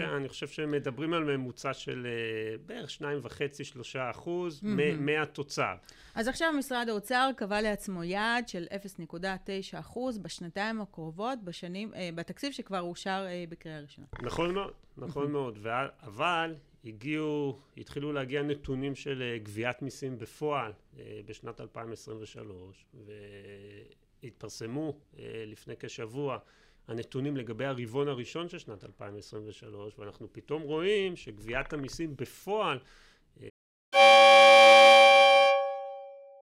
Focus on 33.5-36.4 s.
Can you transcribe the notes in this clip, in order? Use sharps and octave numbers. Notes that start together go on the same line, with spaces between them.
C#5 G5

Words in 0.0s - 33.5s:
ש, אני חושב שמדברים על ממוצע של בערך שניים וחצי, שלושה אחוז mm-hmm. מהתוצר. אז עכשיו משרד האוצר קבע לעצמו יעד של 0.9% בשנתיים הקרובות, בשנים, אה, בתקציב שכבר אושר אה, בקריאה ראשונה. נכון מאוד, נכון מאוד, אבל הגיעו, התחילו להגיע נתונים של אה, גביית מיסים בפועל בשנת 2023, והתפרסמו לפני כשבוע הנתונים לגבי הרבעון הראשון של שנת 2023, ואנחנו פתאום רואים שגביית המיסים בפועל אה,